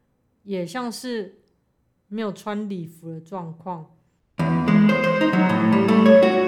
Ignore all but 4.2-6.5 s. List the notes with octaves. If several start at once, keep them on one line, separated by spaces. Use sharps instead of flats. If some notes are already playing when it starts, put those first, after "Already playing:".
E2
G#3
C5
C5
D#4
F#3
A2
G3
A3
C#5
F#4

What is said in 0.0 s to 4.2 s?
也像是没有穿礼服的状况，